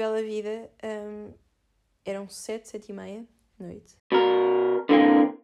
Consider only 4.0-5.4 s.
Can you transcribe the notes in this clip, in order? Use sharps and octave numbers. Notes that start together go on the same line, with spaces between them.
B2 A#4
D3 E3 A#3 C4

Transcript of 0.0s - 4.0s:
bela vida. Um, eram sete, sete e meia, noite,